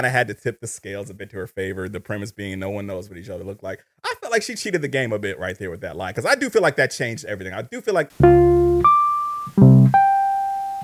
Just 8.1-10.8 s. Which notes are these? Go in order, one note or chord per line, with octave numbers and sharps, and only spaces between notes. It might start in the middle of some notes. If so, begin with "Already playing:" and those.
C#2 F4
D6
C3 G3
G5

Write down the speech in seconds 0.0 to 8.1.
of had to tip the scales a bit to her favor. The premise being no one knows what each other look like. I felt like she cheated the game a bit right there with that lie because I do feel like that changed everything. I do feel like